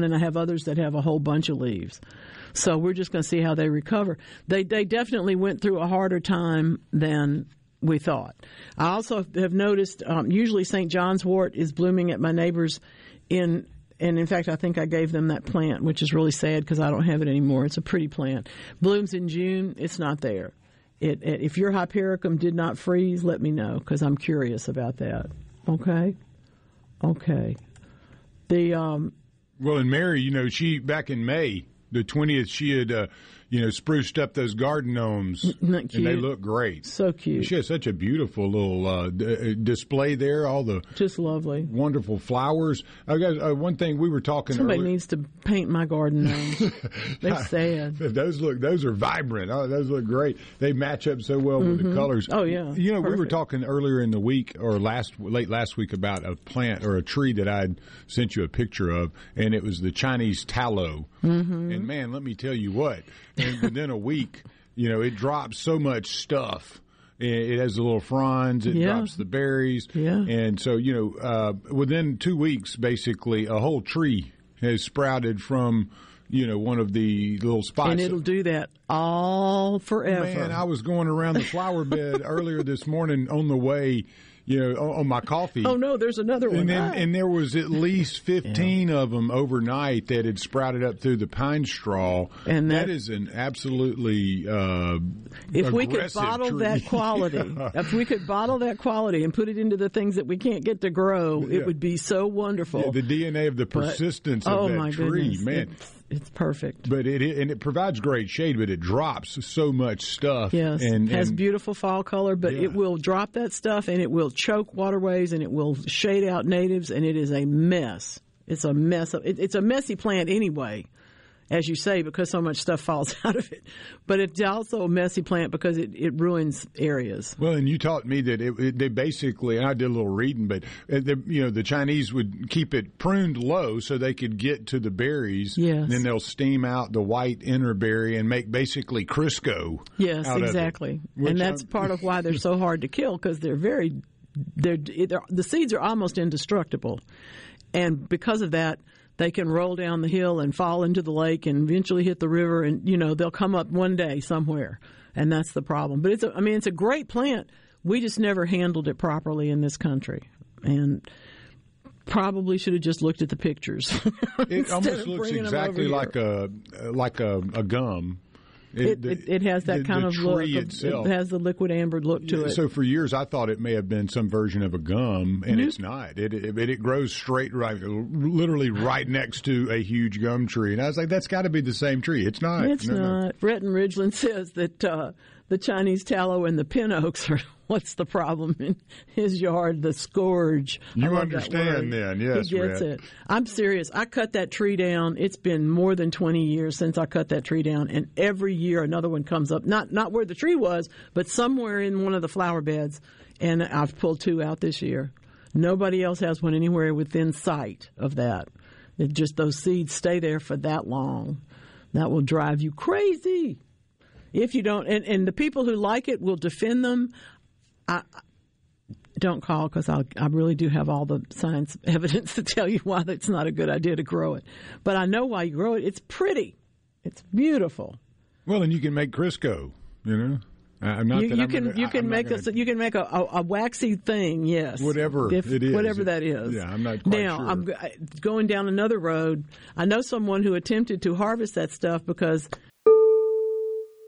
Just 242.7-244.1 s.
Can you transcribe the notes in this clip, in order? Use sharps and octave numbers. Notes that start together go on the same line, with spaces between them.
A4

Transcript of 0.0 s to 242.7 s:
and I have others that have a whole bunch of leaves. So we're just going to see how they recover. They they definitely went through a harder time than we thought. I also have noticed. Um, usually, St. John's wort is blooming at my neighbors in and in fact, I think I gave them that plant, which is really sad because I don't have it anymore. It's a pretty plant. Blooms in June. It's not there. It, it, if your hypericum did not freeze, let me know because I'm curious about that. Okay. Okay. The um. Well, and Mary, you know, she back in May the twentieth, she had uh, you know, spruced up those garden gnomes, and they look great. So cute. She has such a beautiful little uh, d- uh, display there. All the just lovely, wonderful flowers. I got uh, one thing we were talking. About Somebody earlier. needs to paint my garden gnomes. They're sad. those look. Those are vibrant. Oh, those look great. They match up so well mm-hmm. with the mm-hmm. colors. Oh yeah. You know, Perfect. we were talking earlier in the week or last late last week about a plant or a tree that I'd sent you a picture of, and it was the Chinese tallow. Mm-hmm. And man, let me tell you what and within a week, you know, it drops so much stuff. It has the little fronds. It yeah. drops the berries. Yeah. And so, you know, uh, within two weeks, basically, a whole tree has sprouted from, you know, one of the little spots. And it'll do that all forever. Man, I was going around the flower bed earlier this morning on the way you know, on, my coffee. Oh no, there's another one. And, then, and there was at least fifteen yeah. of them overnight that had sprouted up through the pine straw. And that, that is an absolutely uh, if we could bottle tree. that quality, if we could bottle that quality and put it into the things that we can't get to grow, yeah. it would be so wonderful. Yeah, the DNA of the persistence but, of oh that tree, goodness. man. It's, it's perfect. But it and it provides great shade, but it drops so much stuff. Yes, and has and, beautiful fall color, but yeah. it will drop that stuff and it will choke waterways and it will shade out natives, and it is a mess. It's a mess. It, it's a messy plant anyway as you say, because so much stuff falls out of it. But it's also a messy plant because it, it ruins areas. Well, and you taught me that it, it, they basically, and I did a little reading, but uh, the, you know the Chinese would keep it pruned low so they could get to the berries. Yes. then they'll steam out the white inner berry and make basically Crisco. Yes, exactly. and that's I'm, part of why they're so hard to kill because they're very they're, they're, the seeds are almost indestructible, and because of that they can roll down the hill and fall into the lake and eventually hit the river and you know they'll come up one day somewhere and that's the problem. But it's a, I mean it's a great plant. We just never handled it properly in this country. And probably should have just looked at the pictures. It almost looks exactly like a like a, a gum it, it, it, has that the, kind the of look. Itself. It has the Liquidambar look to it. So for years, I thought it may have been some version of a gum, and mm-hmm. it's not. It, it, it grows straight, right, literally right next to a huge gum tree. And I was like, that's got to be the same tree. It's not. It's no, not. No. Bretton Ridgeland says that uh, the Chinese tallow and the pin oaks are what's the problem in his yard? The scourge. You understand then, yes, he gets Red. it. I'm serious. I cut that tree down. It's been more than 20 years since I cut that tree down, and every year another one comes up. Not not where the tree was, but somewhere in one of the flower beds. And I've pulled two out this year. Nobody else has one anywhere within sight of that. It just those seeds stay there for that long. That will drive you crazy if you don't. And, and the people who like it will defend them. I, don't call because I I really do have all the science evidence to tell you why it's not a good idea to grow it. But I know why you grow it. It's pretty. It's beautiful. Well, and you can make Crisco. You know, I'm not you you I'm can gonna- you can I'm make a you can make a, a, a waxy thing. Yes, Whatever If- it is. whatever that is. Yeah, I'm not now sure. I'm going down another road. I know someone who attempted to harvest that stuff because